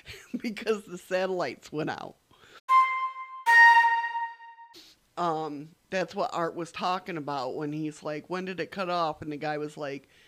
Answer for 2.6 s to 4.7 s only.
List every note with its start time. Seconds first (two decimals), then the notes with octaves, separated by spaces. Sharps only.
2.69 C6
3.47 A#5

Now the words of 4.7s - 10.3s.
Um, that's what Art was talking about when he's like, "When did it cut off?" And the guy was like,